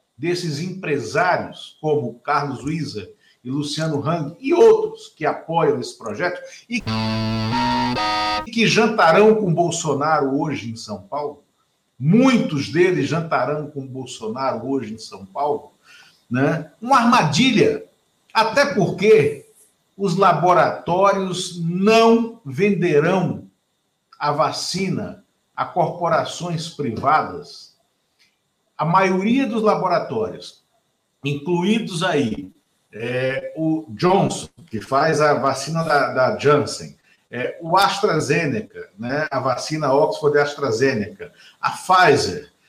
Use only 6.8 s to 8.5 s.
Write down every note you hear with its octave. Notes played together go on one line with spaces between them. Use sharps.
A2
B2 A#5
D#4 C5 F#5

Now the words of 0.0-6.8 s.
desses empresários, como Carlos Wieser e Luciano Hang e outros que apoiam esse projeto e